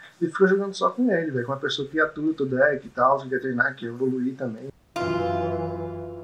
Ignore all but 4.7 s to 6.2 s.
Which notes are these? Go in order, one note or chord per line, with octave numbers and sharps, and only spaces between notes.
F#2 E3 F4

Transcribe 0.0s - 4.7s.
e fica jogando só com ele, velho. Com uma pessoa que atua o deck e tal, que quer treinar, quer evoluir também.